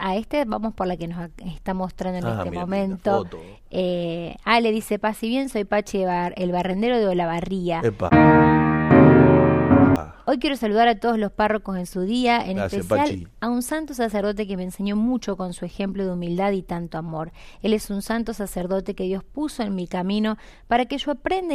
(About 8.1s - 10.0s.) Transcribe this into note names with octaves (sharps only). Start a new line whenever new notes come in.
D#2 D#3 A#3 D#4
F2 C3 D#3 F#3 A#3
G#1 F#2 C#3